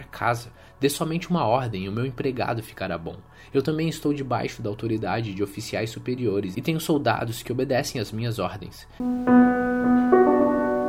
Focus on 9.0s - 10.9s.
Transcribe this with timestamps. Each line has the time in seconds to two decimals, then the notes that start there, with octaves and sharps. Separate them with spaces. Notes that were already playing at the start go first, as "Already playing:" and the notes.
Already playing: B3
9.27 B3
9.84 B3
10.12 F#4
10.27 D4
10.40 D4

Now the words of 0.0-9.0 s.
casa. Dê somente uma ordem e o meu empregado ficará bom. Eu também estou debaixo da autoridade de oficiais superiores e tenho soldados que obedecem às minhas ordens.